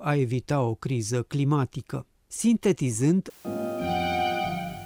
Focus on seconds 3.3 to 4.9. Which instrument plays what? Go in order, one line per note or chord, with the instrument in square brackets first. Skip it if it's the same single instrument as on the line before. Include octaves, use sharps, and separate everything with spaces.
[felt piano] A2 B3 C#4 [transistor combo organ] G3 F4 D#5
[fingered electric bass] F2 F3 C4 [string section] F#5 G5
[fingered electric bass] G1 F3 [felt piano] F5